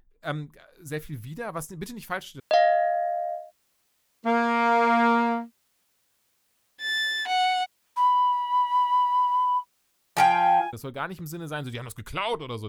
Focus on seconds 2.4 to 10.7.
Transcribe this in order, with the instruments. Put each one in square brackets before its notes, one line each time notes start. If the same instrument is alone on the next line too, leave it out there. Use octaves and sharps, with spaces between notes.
[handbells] D#5 F5
[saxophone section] A#3
[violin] A6
F#5
[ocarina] B5
[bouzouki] F3 F4 G5 [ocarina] G#5